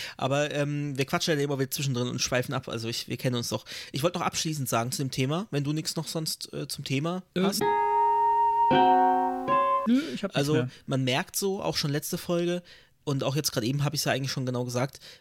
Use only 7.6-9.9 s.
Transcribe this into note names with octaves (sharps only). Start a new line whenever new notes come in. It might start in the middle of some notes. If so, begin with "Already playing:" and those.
G#4 A#5
C4 F#4 G5
C#5 A5 C6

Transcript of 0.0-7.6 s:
Aber ähm, wir quatschen ja immer wieder zwischendrin und schweifen ab. Also ich, wir kennen uns doch. Ich wollte noch abschließend sagen zu dem Thema, wenn du nichts noch sonst äh, zum Thema Äh, hast.